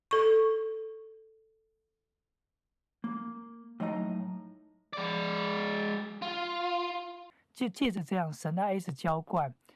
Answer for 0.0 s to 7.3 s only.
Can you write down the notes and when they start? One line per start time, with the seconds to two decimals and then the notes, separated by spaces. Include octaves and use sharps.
0.11 A4 C#6
3.04 A#3
3.80 A2 F#3 D#4 D#5 F#5 A#5
4.93 G#3 D5
6.22 F4